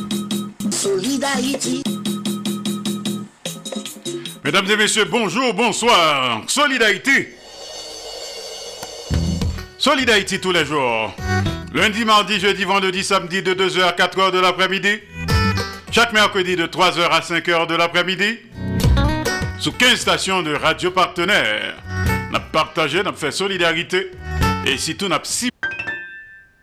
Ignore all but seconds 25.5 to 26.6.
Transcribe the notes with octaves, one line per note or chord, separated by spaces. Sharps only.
G6
D#7
E7
A6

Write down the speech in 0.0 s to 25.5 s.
Solid Haïti. Mesdames et messieurs, bonjour, bonsoir. Solidarité. Solidarité tous les jours. Lundi, mardi, jeudi, vendredi, samedi de 2h à 4h de l'après-midi. Chaque mercredi de 3h à 5h de l'après-midi. Sous 15 stations de radio partenaires. N'a partagé, n'a fait solidarité. Et surtout, n'a si